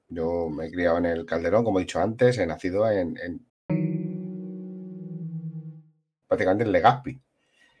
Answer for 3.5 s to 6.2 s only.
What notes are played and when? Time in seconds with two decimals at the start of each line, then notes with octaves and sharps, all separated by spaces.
3.70 D#3 E3 F#3